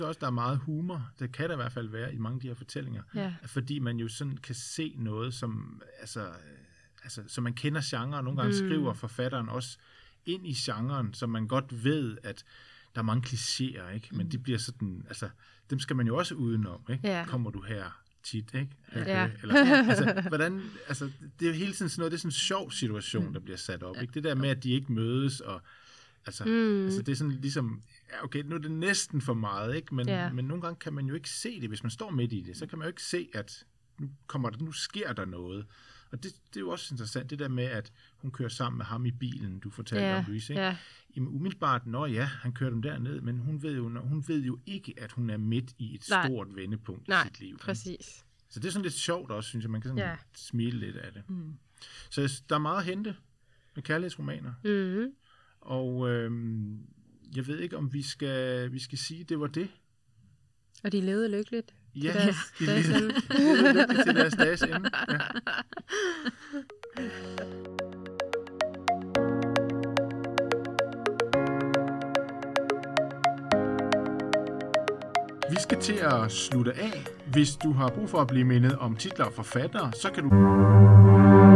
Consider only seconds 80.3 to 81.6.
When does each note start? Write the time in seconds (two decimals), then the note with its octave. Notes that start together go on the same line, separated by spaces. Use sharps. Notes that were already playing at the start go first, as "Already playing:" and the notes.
Already playing: G2 G3
80.61 G#2
81.02 G2 G3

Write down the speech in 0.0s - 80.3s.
også, der er meget humor. Det kan der i hvert fald være i mange af de her fortællinger. Ja. Fordi man jo sådan kan se noget, som, altså, øh, altså, så man kender genren, og nogle gange mm. skriver forfatteren også ind i genren, så man godt ved, at der er mange klichéer, ikke? men de bliver sådan, altså, dem skal man jo også udenom. Ikke? Ja. Kommer du her tit, ikke? Ja. Øh, Eller, altså, hvordan, altså, det er jo hele tiden sådan noget, det er sådan en sjov situation, der bliver sat op. Ikke? Det der med, at de ikke mødes, og Altså, mm. altså det er sådan ligesom, ja, okay, nu er det næsten for meget, ikke? Men, Ja. men nogle gange kan man jo ikke se det, hvis man står midt i det, så kan man jo ikke se, at nu, kommer der, nu sker der noget. Og det, det er jo også interessant, det der med, at hun kører sammen med ham i bilen, du fortalte Ja, om, Louise. Ikke? ja. Jamen, umiddelbart, nå ja, han kører dem derned, men hun ved jo, hun ved jo ikke, at hun er midt i et Nej. stort vendepunkt Nej, i sit liv. præcis. Så det er sådan lidt sjovt også, synes jeg. Man kan sådan Ja. smile lidt af det. Mm. Så der er meget at hente med kærlighedsromaner. Mm-hmm. Og øhm, jeg ved ikke, om vi skal, vi skal sige, at det var det. Og de levede lykkeligt. Ja, deres de dages levede- levede lykkeligt til deres dages ende. Ja. Vi skal til at slutte af. Hvis du har brug for at blive mindet om titler og forfattere, så kan du